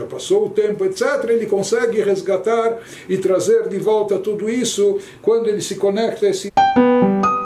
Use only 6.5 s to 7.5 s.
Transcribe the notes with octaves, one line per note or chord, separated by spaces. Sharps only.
G5
B3
G3
D#6